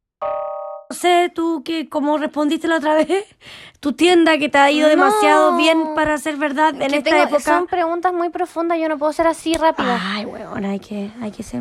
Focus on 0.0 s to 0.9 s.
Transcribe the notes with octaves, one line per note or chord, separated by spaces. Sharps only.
D5 D#5 G5 A#5 C#6 D#6